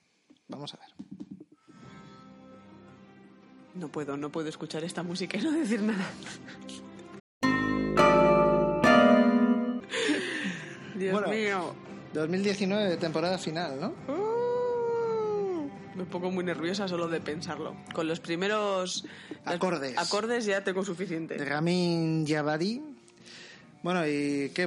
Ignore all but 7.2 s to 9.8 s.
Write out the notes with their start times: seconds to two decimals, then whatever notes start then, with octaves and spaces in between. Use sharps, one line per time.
7.43 G#1 C4
7.97 F3 D5 E6
8.84 G#3 A#3 B3 D5 D#5 F5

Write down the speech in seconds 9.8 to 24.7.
Dios Bueno. mío. 2019, temporada final, ¿no? Uh, Me pongo muy nerviosa solo de pensarlo. Con los primeros Acordes. acordes ya tengo suficiente. Ramin Javadi. Bueno, ¿y qué?